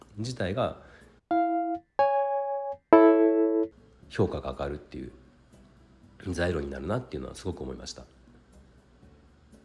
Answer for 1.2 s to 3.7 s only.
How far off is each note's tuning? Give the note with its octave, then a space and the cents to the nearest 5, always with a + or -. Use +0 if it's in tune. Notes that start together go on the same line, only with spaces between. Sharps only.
E4 +0 F5 -5
C#5 +10 G#5 -10
E4 +0 A4 +0 C#5 +0